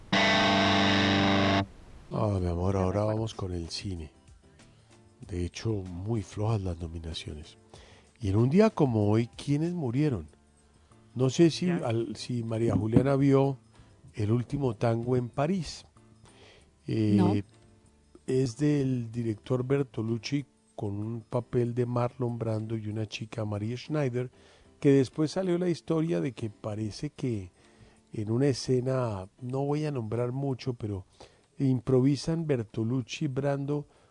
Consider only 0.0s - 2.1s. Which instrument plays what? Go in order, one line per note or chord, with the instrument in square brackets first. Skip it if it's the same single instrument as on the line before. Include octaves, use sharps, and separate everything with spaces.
[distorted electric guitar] G2 A3